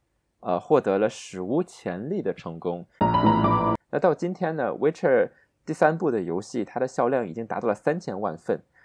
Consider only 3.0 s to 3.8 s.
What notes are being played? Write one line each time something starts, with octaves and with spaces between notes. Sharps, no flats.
A#1 A#5
B5
A2 E3 A#5
A#1 D6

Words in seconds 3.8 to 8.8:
那到今天呢，《Witcher》第三部的游戏，它的销量已经达到了三千万份，